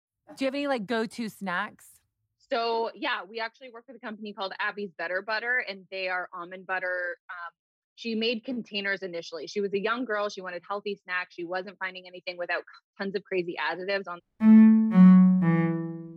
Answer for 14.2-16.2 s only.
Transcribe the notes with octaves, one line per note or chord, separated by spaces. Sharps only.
A3
F#3
E3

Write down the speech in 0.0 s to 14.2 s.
Do you have any like go to snacks? So yeah, we actually work with a company called Abby's Better Butter, and they are almond butter. Um, she made containers initially. She was a young girl. She wanted healthy snacks. She wasn't finding anything without tons of crazy additives on